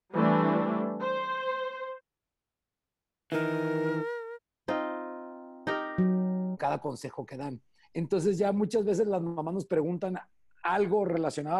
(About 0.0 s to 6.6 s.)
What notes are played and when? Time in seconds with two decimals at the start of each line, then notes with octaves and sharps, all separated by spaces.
0.15 E3 G3 A3 C4 D4
1.02 C5
3.32 D#3 E3 A#4
4.68 C4 D#4 F4
5.67 D#4 G4 A#4
5.98 F#3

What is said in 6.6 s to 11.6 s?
cada consejo que dan. Entonces ya muchas veces las mamás nos preguntan algo relacionado